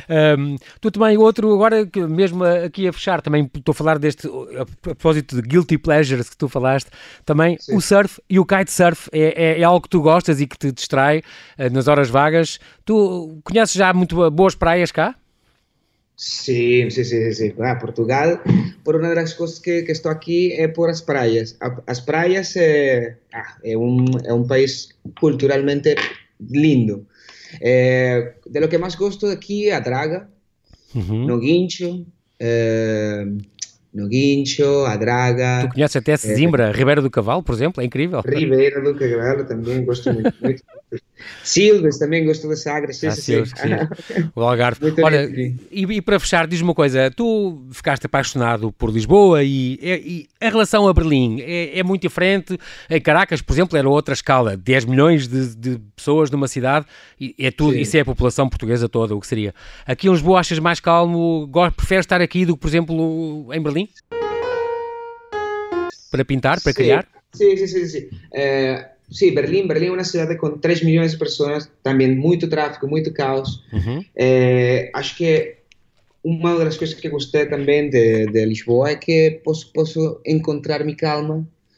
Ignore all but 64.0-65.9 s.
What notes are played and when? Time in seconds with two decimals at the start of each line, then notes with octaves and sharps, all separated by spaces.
64.12 A#4
64.22 G#4
64.31 A#4
64.42 B4
64.51 A#4
65.32 G#4
65.72 F4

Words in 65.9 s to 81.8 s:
para pintar, para criar? Sim, sim, sim. sim. Sim, Berlim, Berlim é uma cidade com 3 milhões de pessoas, também muito tráfego, muito caos. Uhum. Uh, acho que uma das coisas que gostei também de, de Lisboa é que posso, posso encontrar-me calma,